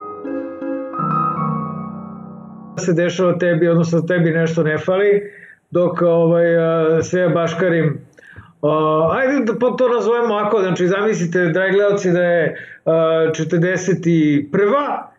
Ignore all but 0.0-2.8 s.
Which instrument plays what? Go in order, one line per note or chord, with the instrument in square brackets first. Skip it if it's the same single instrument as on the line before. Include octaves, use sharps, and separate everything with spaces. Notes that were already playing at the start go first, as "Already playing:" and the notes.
Already playing: [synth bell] D#4 G#4 [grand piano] D#6
[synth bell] C#4 E4 C5
C#4 E4 C5
[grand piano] D#6
[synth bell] D#3 F#3 A3 [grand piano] E6
[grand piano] D#6
D#6
[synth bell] D#3 F#3 A3 [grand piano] C#6